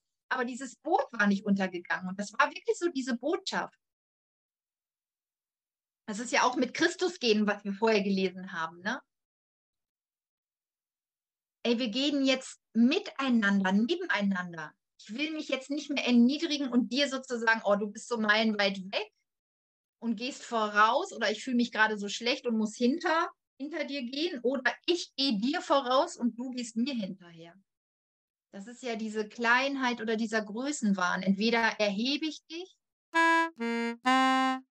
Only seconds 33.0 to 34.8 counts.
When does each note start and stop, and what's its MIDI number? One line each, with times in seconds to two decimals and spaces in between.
33.15 33.44 64
33.60 33.90 58
34.06 34.54 60